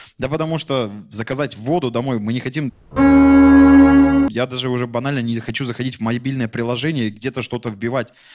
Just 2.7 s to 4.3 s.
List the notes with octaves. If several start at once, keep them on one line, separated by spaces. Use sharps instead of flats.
D#2 C#4